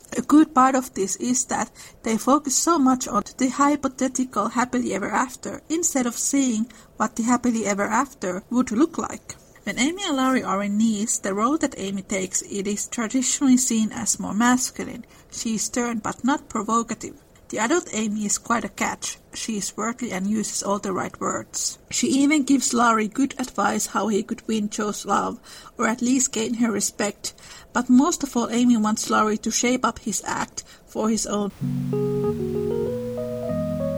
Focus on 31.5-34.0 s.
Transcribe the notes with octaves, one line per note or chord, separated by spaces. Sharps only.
C#3 F#3 B3
G#4
F#2 D#3 A#3 G#4
F#4
G#4
A#4
A#2 A#3 B4
D#5
E5
F#2 E3 G#3 B3 D#5
C#5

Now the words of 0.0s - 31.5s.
A good part of this is that they focus so much on the hypothetical happily ever after instead of seeing what the happily ever after would look like. When Amy and Laurie are in Nice, the role that Amy takes it is traditionally seen as more masculine. She is stern but not provocative. The adult Amy is quite a catch. She is worldly and uses all the right words. She even gives Laurie good advice how he could win Jo's love, or at least gain her respect. But most of all, Amy wants Laurie to shape up his act for his own